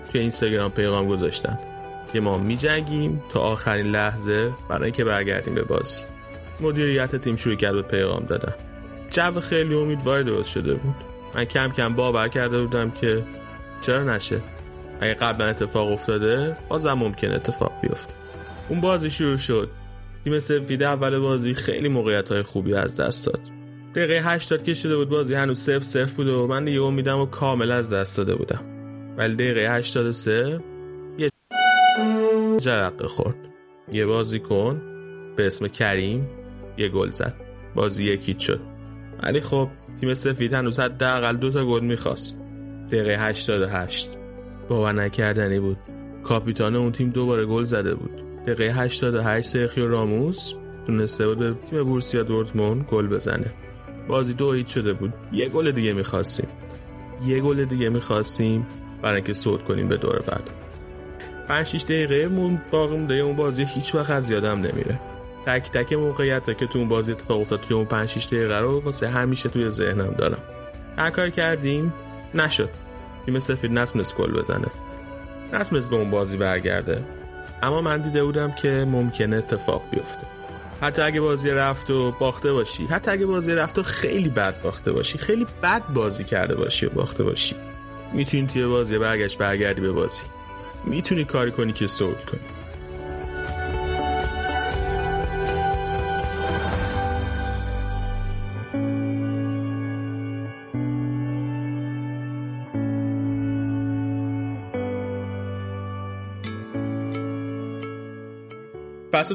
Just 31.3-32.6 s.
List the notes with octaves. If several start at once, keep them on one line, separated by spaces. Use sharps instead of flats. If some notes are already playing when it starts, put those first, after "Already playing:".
F#5
A3